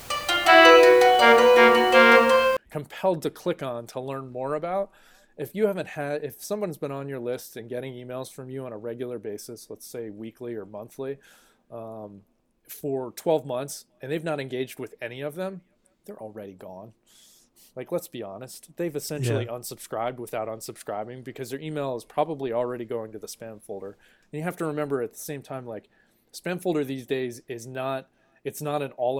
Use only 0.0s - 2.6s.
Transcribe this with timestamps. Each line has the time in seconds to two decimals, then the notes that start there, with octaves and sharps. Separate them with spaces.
0.10 D5
0.29 F4
0.46 E4 F#4
0.65 B4
0.83 F#4
1.01 F#4
1.19 A#3 D5
1.38 B4
1.56 A#3 F#4
1.75 F#4
1.92 A#3 C5
2.12 C5
2.29 C5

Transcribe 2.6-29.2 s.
compelled to click on to learn more about. If you haven't had if someone's been on your list and getting emails from you on a regular basis, let's say weekly or monthly, um, for 12 months and they've not engaged with any of them, they're already gone. Like, let's be honest, they've essentially yeah. unsubscribed without unsubscribing because their email is probably already going to the spam folder. And you have to remember at the same time, like, spam folder these days is not it's not an all